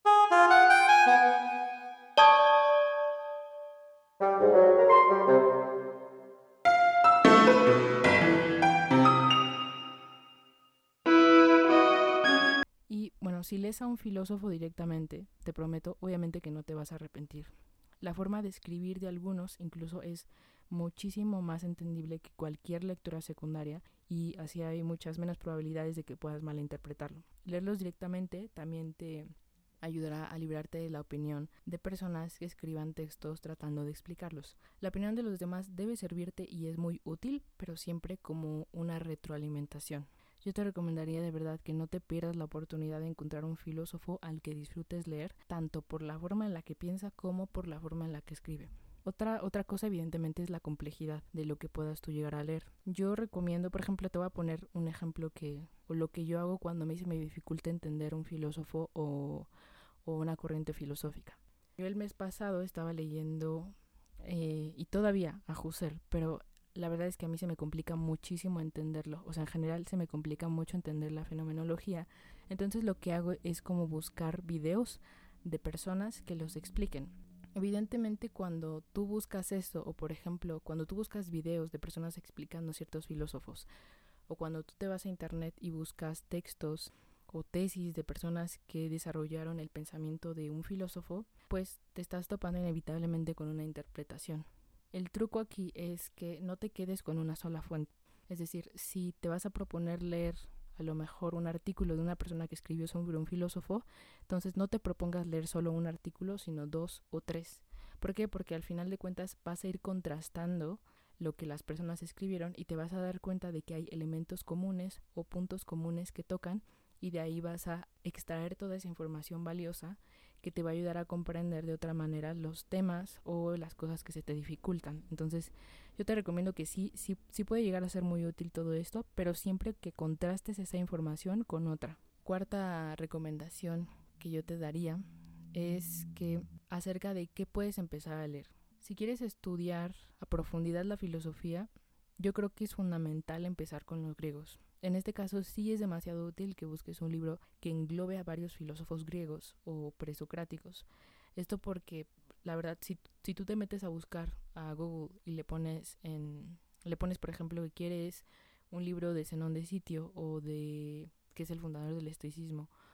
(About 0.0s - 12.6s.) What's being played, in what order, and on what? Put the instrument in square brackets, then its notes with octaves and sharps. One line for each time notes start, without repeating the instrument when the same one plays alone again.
[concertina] G#4
F4
F#5
G5
G#5
B3
[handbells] D5 A5 C#6 D#6 G#6
[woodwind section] G3
G#2
F#3
A#4
C6
G3
C3
[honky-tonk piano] F5
E6
A3
B4
B2
G1
E3
G5
C3
D#6
F7
[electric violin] E4 B4
F#4 D#5
C#4 G#6